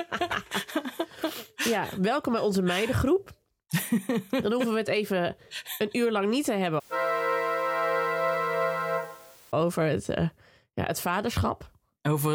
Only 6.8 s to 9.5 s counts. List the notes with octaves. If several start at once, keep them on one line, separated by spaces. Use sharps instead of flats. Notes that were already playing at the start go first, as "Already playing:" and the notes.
E3 A#4 C5 E5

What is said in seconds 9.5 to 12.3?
over het, eh, ja, het vaderschap. Over,